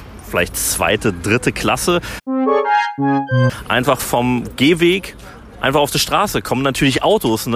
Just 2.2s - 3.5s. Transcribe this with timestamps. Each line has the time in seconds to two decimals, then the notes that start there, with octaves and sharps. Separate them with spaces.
2.27 C4
2.45 G#4 A4 C#5 D5 C#6
2.63 G#5 A#5 F6 G6 C7
2.98 C#3 G#5
3.26 B2 C5 G6